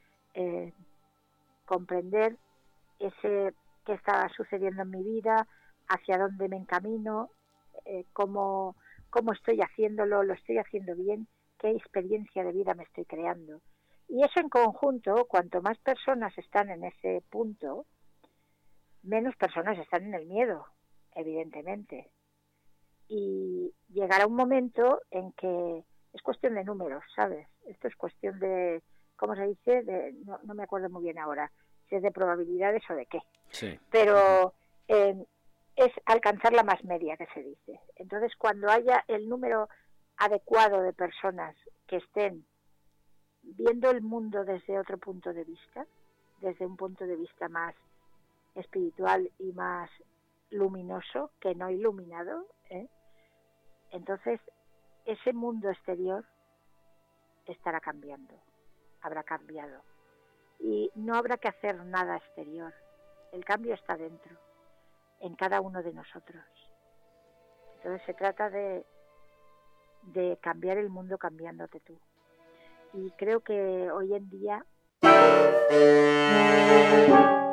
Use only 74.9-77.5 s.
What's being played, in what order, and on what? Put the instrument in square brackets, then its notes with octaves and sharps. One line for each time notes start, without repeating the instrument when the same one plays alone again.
[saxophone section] D3 F#3 [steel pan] E4 E5 G5 [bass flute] D5
[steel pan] A#4
[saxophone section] D3
[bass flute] G#3
[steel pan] C#4 G4 C#5